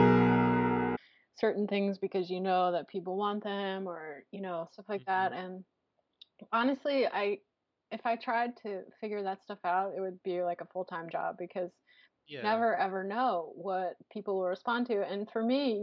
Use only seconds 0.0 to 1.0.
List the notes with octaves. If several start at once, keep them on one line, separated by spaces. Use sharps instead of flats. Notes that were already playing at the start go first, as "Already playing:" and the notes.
Already playing: B1 B2 F#3 G#4 A#4